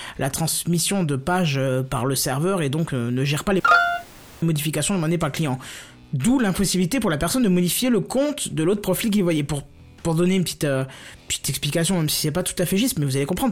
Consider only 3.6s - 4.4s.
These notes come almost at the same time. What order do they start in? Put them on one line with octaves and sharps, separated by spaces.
F6 D#6 F5 F#6